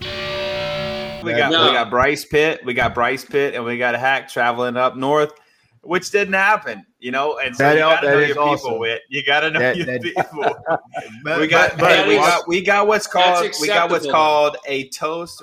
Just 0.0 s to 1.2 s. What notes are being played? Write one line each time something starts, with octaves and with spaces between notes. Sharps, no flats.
F#4 D5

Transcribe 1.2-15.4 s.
We got no. we got Bryce Pitt, we got Bryce Pitt, and we got a Hack traveling up north which didn't happen, you know. And so that, you got to know your people. Awesome. With you got to know that, your that, people. but, we got, but, we got we got what's called we got what's called a toast.